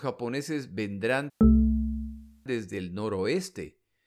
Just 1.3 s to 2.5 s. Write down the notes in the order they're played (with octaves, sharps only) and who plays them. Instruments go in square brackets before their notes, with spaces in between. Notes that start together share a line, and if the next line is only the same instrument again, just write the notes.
[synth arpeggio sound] C2 A3